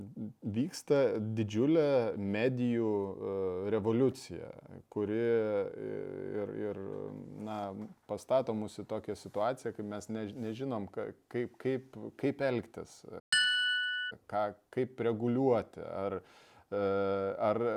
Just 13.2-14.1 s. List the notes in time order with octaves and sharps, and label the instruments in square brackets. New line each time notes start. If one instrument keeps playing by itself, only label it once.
[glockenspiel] F#6 A6 F#7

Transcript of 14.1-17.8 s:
ką, kaip reguliuoti. Ar, uh, E, ar